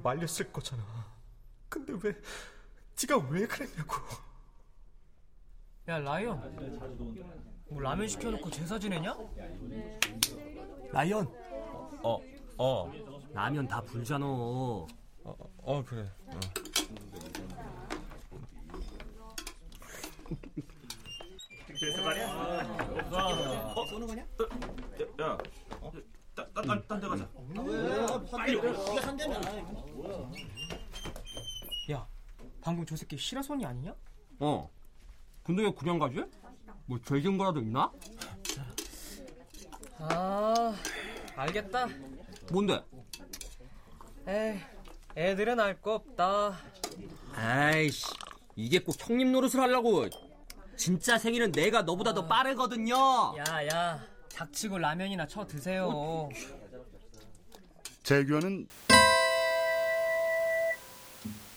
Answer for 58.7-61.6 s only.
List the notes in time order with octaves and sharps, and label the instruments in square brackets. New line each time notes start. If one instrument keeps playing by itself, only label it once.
[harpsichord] C5 B5 [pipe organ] E5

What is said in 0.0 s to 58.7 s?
말렸을 거잖아. 근데 왜 네가 왜 그랬냐고 야 라이언 뭐 라면 시켜놓고 제사 지내냐? 라이언, 어, 어, 라면 다 불잖아. 어, 어 그래. 어. 야, 딴, 딴, 딴데 가자. 야 방금 저 새끼 시라손이 아니냐? 어. 근데 왜 그냥 가지? 뭐 죄진 거라도 있나? 아 알겠다 뭔데? 에이 애들은 알거 없다 아이씨, 이게 꼭 형님 노릇을 하려고. 진짜 생일은 내가 너보다 더 빠르거든요. 야야 닥치고 라면이나 쳐 드세요 재규어는